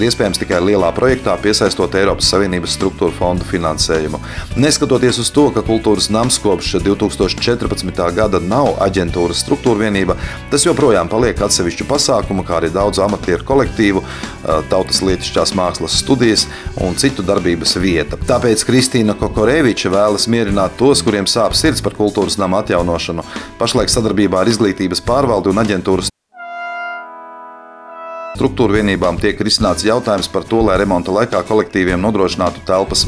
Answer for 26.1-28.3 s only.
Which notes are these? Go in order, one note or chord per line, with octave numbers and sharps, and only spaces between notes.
G#3 B3 E4 F5
E5